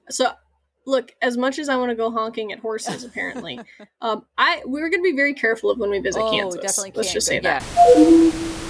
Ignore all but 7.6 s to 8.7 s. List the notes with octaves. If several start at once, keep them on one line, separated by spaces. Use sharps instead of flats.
F5
B4
D#4
E4